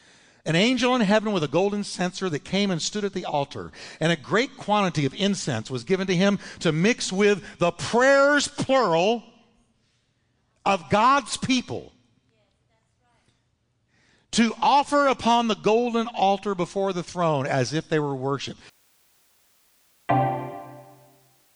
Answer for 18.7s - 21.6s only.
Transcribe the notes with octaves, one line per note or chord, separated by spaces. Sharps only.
C3 D4 F4 G4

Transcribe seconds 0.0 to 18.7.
An angel in heaven with a golden censer that came and stood at the altar, and a great quantity of incense was given to him to mix with the prayers, plural, of God's people. To offer upon the golden altar before the throne as if they were worship.